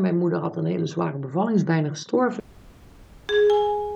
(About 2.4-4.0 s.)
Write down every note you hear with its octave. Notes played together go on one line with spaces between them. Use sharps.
G#4
G#5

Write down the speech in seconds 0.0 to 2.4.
Mijn moeder had een hele zware bevalling, is bijna gestorven.